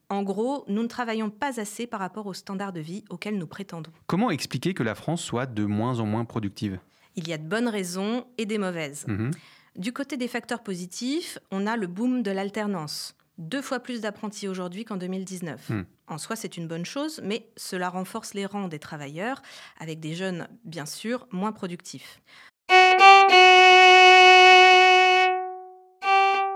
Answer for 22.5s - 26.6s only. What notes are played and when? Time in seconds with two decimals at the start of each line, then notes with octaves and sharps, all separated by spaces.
22.70 F#4
22.99 G4
23.30 F#4
26.04 G4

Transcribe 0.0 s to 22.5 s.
En gros, nous ne travaillons pas assez par rapport aux standards de vie auxquels nous prétendons. Comment expliquer que la France soit de moins en moins productive? Il y a de bonnes raisons et des mauvaises. Mhm. Du côté des facteurs positifs, on a le boom de l'alternance. Deux fois plus d'apprentis aujourd'hui qu'en 2019. Hmm. En soi, c'est une bonne chose, mais cela renforce les rangs des travailleurs, avec des jeunes, bien sûr, moins productifs.